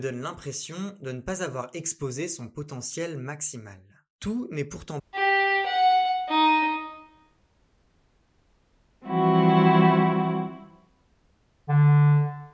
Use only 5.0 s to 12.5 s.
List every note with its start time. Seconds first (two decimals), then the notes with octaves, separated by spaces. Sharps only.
5.14 G4
5.66 F#5
6.28 D#4
9.05 E3 F3 G3 C4 E4 F#4
11.69 D3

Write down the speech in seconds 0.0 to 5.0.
donne l'impression de ne pas avoir exposé son potentiel maximal. Tout n'est pourtant